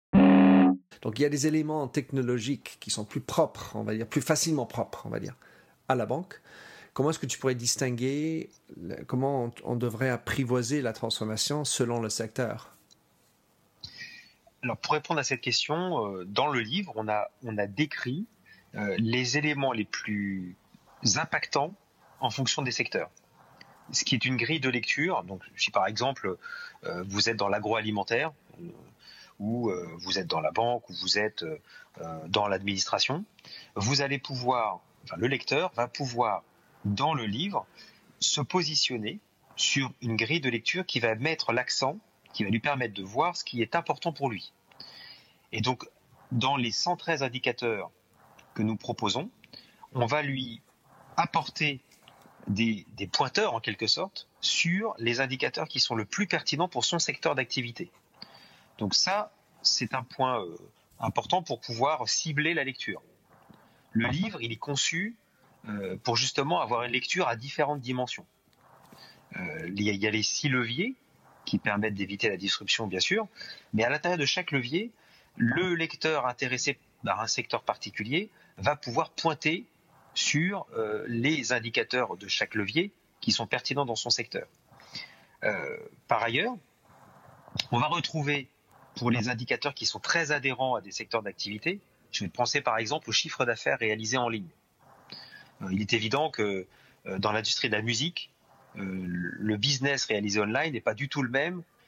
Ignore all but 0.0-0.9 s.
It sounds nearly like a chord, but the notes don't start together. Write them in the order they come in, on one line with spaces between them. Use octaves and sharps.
G3 B3 C#4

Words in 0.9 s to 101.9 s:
Donc il y a des éléments technologiques qui sont plus propres, on va dire, plus facilement propres, on va dire, à la banque. Comment est-ce que tu pourrais distinguer, comment on devrait apprivoiser la transformation selon le secteur? Alors pour répondre à cette question, euh, dans le livre, on a on a décrit euh, les éléments les plus impactants en fonction des secteurs. Ce qui est une grille de lecture. Donc si par exemple euh, vous êtes dans l'agroalimentaire ou vous êtes dans la banque ou vous êtes dans l'administration, vous allez pouvoir, enfin le lecteur va pouvoir dans le livre se positionner sur une grille de lecture qui va mettre l'accent qui va lui permettre de voir ce qui est important pour lui. Et donc, dans les 113 indicateurs que nous proposons, on va lui apporter des, des, pointeurs en quelque sorte sur les indicateurs qui sont le plus pertinents pour son secteur d'activité. Donc ça, c'est un point euh, important pour pouvoir cibler la lecture. Le livre, il est conçu euh, pour justement avoir une lecture à différentes dimensions. Euh, il y a les six leviers qui permettent d'éviter la disruption, bien sûr. Mais à l'intérieur de chaque levier, le lecteur intéressé par un secteur particulier va pouvoir pointer sur euh, les indicateurs de chaque levier qui sont pertinents dans son secteur. Euh, par ailleurs, on va retrouver pour les indicateurs qui sont très adhérents à des secteurs d'activité, je vais penser par exemple au chiffre d'affaires réalisé en ligne. Euh, il est évident que dans l'industrie de la musique, euh, le business réalisé online n'est pas du tout le même